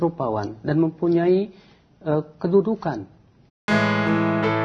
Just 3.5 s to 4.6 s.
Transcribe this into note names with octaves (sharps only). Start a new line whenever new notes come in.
A2 E3 G#3
A2 E3 G#3
A2 E3 A3 E4 A4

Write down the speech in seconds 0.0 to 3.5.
rupawan dan mempunyai e, kedudukan.